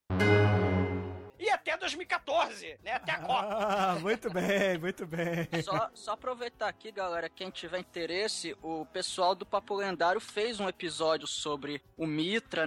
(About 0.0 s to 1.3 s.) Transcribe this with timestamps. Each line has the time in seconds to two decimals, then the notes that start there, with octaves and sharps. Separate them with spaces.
0.10 F#2
0.20 G#2 G#4 D#5 F#5
0.52 F#2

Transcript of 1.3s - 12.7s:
e até 2014, né? Até a Copa. Ah, muito bem, muito bem. Só, só aproveitar aqui, galera, quem tiver interesse, o pessoal do Papo Lendário fez um episódio sobre o Mitra,